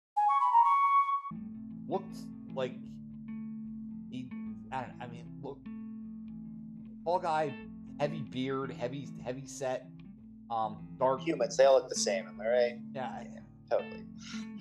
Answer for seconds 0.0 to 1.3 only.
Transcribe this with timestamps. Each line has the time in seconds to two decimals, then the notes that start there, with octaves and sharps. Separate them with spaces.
0.17 G#5
0.29 C#6
0.40 B5
0.52 A#5
0.64 C#6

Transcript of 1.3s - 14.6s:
looked like he I don't I mean look Paul guy heavy beard heavy heavy set um dark Humans, they all look the same. Am I right? yeah I- Totally.